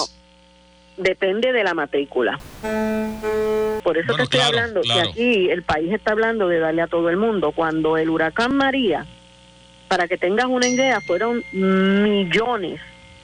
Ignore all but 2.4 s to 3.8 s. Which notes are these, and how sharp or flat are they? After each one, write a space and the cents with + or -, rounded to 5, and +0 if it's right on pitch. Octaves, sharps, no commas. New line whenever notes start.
A3 -20
A3 -35